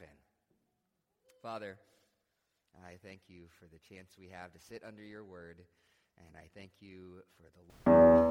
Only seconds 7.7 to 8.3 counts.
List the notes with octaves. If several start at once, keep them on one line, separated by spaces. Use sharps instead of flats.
E2